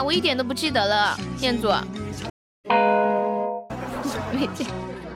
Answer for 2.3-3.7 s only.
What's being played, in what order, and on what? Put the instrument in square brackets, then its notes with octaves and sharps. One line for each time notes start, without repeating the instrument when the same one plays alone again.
[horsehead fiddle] G#3 [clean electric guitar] B4 F5 A#5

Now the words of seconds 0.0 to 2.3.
我一点都不记得了，彦祖。